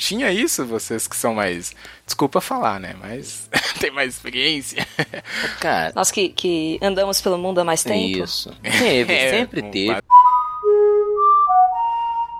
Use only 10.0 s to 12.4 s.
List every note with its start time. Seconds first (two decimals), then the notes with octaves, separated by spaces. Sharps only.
10.10 B5
10.25 D#6
10.63 G#4
11.17 D6
11.48 F#5
11.71 A#5